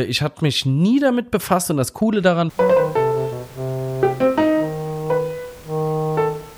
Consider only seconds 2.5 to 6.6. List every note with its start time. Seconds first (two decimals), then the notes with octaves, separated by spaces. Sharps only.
2.59 F#3 B4
2.69 C5
2.76 D#3 B4
2.95 C3 A4
3.13 C3
3.31 B2
3.49 C3
4.03 G4
4.20 C4
4.38 D#4
4.56 D#3
5.10 B4
5.64 D#3
6.17 A4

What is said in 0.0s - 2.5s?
ich hatte mich nie damit befasst. Und das Coole daran